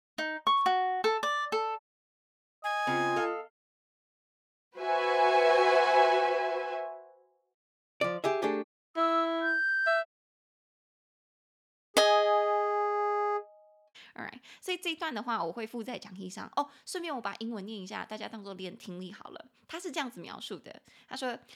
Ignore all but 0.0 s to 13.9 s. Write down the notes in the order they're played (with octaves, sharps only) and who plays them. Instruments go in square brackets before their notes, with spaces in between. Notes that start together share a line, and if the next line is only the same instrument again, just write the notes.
[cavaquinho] D#4
C#6
F#4
A4
D5
A4
[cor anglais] D#5 [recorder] G#5
[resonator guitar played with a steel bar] C#3 C4 [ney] F4
[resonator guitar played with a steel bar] A4 F5
[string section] F#4 B4 C5 E5 G#5
[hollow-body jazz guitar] F3 D5
G4 G#4 E5
A3 D4 G4 G#4
[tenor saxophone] E4 [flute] E6
[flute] G6
[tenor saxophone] E5
[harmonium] G#4 [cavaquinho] D#5 G#5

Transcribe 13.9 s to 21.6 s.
Alright。所以这一段的话，我会附在讲义上哦。顺便我把英文念一下，大家当做练听力好了。他是这样子描述的：他说，